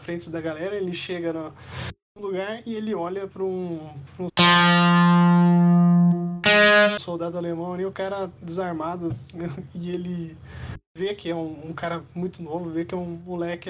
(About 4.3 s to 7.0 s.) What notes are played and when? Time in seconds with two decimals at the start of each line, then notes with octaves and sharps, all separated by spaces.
4.39 F3
6.46 G#3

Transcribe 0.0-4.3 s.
frente da galera, ele chega no lugar e ele olha para um, um